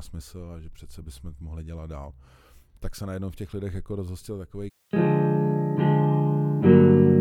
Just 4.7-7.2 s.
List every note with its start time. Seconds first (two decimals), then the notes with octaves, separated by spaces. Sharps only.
4.93 D3 F3 G#3
5.78 D3 F3 G#3
6.62 G2 D3 F#3 A#3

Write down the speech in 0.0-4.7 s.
smysl a že přece bychom to mohli dělat dál. Tak se najednou v těch lidech jako rozhostil takový